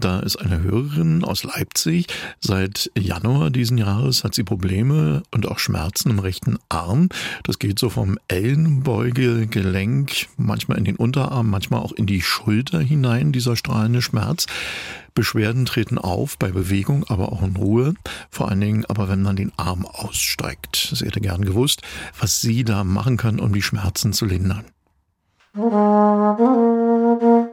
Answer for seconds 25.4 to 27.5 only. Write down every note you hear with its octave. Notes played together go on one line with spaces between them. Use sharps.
G#3
A#3
G#3
A#3
C4
A#3
A#3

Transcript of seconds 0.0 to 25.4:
Da ist eine Hörerin aus Leipzig. Seit Januar diesen Jahres hat sie Probleme und auch Schmerzen im rechten Arm. Das geht so vom Ellenbeugegelenk, manchmal in den Unterarm, manchmal auch in die Schulter hinein, dieser strahlende Schmerz. Beschwerden treten auf bei Bewegung, aber auch in Ruhe. Vor allen Dingen aber, wenn man den Arm aussteigt. Sie hätte gern gewusst, was sie da machen kann, um die Schmerzen zu lindern.